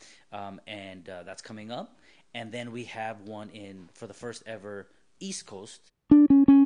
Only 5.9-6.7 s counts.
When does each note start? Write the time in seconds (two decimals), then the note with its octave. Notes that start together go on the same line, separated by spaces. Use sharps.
6.11 D4
6.30 C#4
6.48 C#4